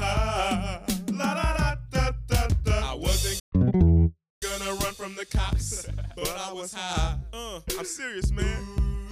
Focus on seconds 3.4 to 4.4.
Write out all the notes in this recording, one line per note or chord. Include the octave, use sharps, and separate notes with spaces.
F#2
B2
G3
F#3
E2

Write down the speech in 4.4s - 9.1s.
gonna run from the cops, but I was high. Uh, I'm serious, man.